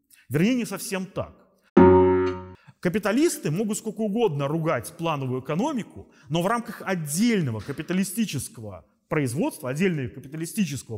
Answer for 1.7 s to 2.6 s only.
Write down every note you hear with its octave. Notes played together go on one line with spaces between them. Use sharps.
F#2 F#3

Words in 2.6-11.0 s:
Капиталисты могут сколько угодно ругать плановую экономику, но в рамках отдельного капиталистического производства, отдельного капиталистического